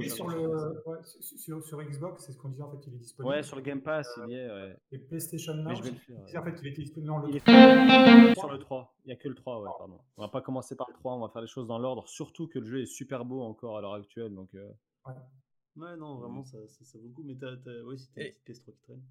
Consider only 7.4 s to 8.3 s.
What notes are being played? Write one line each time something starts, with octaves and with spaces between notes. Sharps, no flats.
A#3
C4
C4
A#3